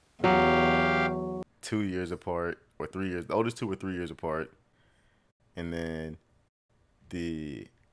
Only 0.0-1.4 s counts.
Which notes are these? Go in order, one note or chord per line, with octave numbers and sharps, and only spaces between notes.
E2 F#3 G4 F5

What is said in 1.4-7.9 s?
two years apart or three years. The oldest two were three years apart, and then the